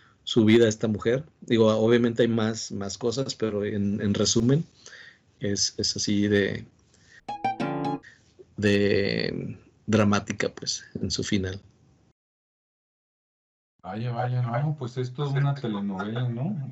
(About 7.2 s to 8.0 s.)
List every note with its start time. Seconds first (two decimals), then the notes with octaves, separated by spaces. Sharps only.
7.28 G#5
7.44 G5
7.60 G2 D3 F3 C#4 G5
7.84 G#5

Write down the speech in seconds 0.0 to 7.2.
su vida esta mujer. Digo, obviamente hay más, más cosas, pero en, resumen es, es, así de,